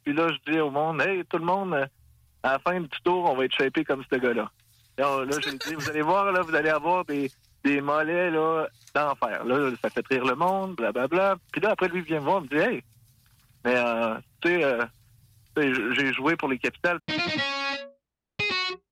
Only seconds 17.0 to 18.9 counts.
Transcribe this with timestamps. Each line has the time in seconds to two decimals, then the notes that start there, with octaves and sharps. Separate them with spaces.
17.10 D#4
17.19 F4
17.29 D#4
17.38 C#4
18.40 G#4
18.51 F#4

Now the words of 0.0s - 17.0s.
Puis là, je dis au monde, hey, tout le monde, euh, à la fin du tour, on va être shapé comme ce gars-là. On- là, j'ai dit, vous allez voir, là, vous allez avoir des, des mollets là d'enfer. Là, ça fait rire le monde, blablabla. Puis là, après, lui, il vient me voir, il me dit, hey, mais euh, tu sais, euh, j'ai joué pour les capitales.